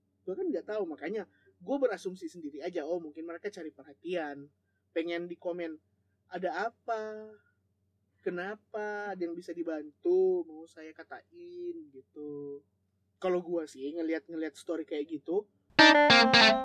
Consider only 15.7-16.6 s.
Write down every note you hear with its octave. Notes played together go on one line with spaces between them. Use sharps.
D4 D#4
D4
A#3 C4
A#3
A3